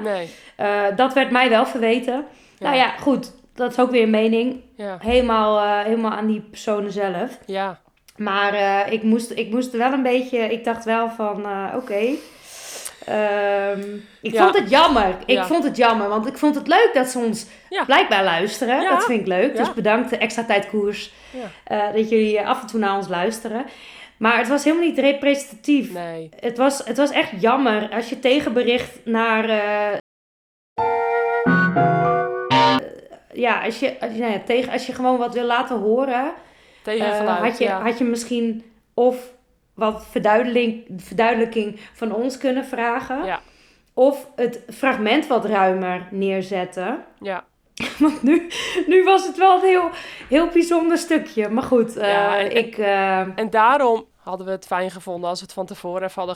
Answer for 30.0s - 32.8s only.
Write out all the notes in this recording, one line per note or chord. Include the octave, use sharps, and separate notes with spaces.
A#4 F5 G5 A5
C2 F3 C#6 D#6 F#6
C#3 E3 F#4 F5
B4 D6
C3 A#4 D5 E5 A#5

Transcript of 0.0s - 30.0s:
nee. Eh, dat werd mij wel verweten. Ja. Nou ja, goed, dat is ook weer een mening. Ja, Helemaal, eh, helemaal aan die personen zelf. ja. Maar eh, ik, moest, ik moest wel een beetje... Ik dacht wel van, eh, oké... Ehm, ik Ja. vond het jammer. Ik Ja. vond het jammer, want ik vond het leuk dat ze ons Ja. blijkbaar luisteren. Dat vind ik leuk. Dus bedankt de extra tijd koers Ja. eh, dat jullie af en toe naar ons luisteren. Maar het was helemaal niet representatief. Nee. Het, was, het was echt jammer als je tegenbericht naar...